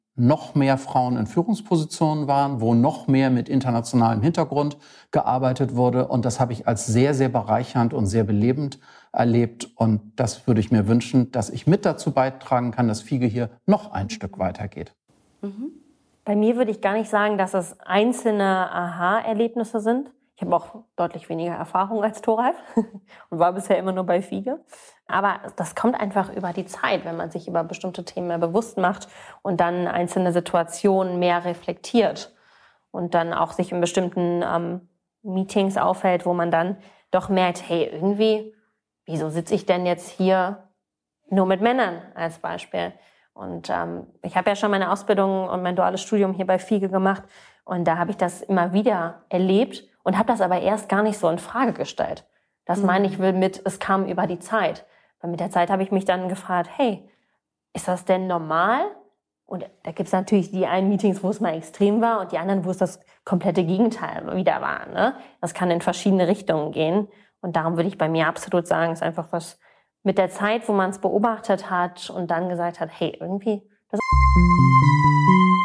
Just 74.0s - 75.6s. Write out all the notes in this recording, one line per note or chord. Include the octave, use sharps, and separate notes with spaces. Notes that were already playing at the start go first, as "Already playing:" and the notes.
Already playing: C6
C2
F3
C3
D3 B5
D3
F#3 C6